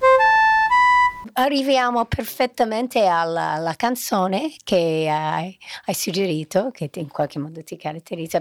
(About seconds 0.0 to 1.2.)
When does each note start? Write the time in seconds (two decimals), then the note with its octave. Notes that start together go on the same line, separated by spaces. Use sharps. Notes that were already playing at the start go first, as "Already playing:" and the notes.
0.03 C5
0.19 A5
0.71 B5